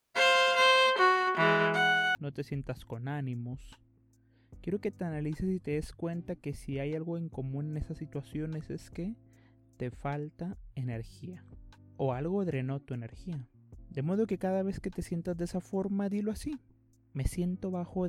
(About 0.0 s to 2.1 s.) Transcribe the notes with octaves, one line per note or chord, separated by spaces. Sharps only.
C5 F5
C5
F#4
E3 G#3
F#5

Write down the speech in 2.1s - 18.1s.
no te sientas con ánimos, Quiero que te analices y te des cuenta que si hay algo en común en esas situaciones es que te falta energía o algo drenó tu energía. De modo que cada vez que te sientas de esa forma, dilo así. Me siento bajo